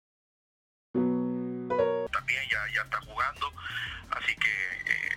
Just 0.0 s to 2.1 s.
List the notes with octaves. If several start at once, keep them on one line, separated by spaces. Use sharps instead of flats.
B2 F#3 B3
B4
A#4 C#5